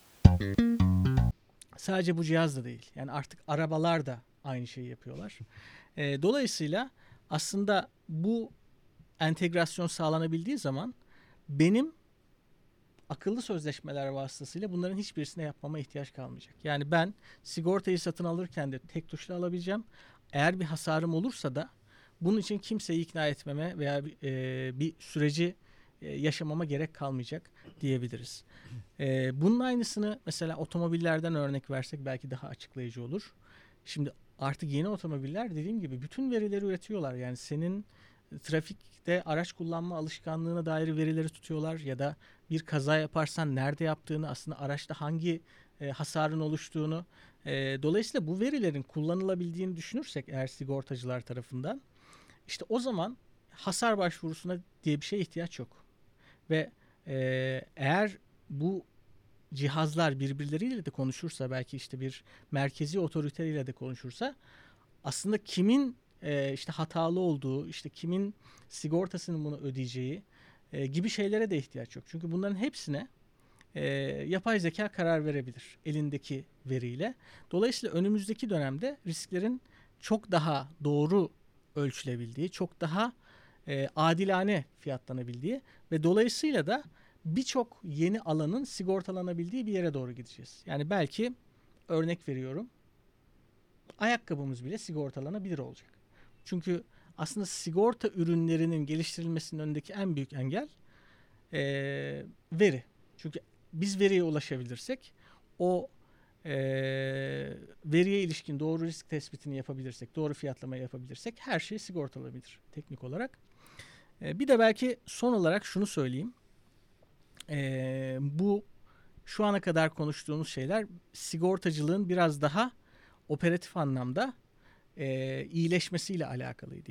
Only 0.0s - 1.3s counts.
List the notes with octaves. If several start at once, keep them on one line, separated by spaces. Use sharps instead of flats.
F2
G2
A#3
F#2
C3
A#1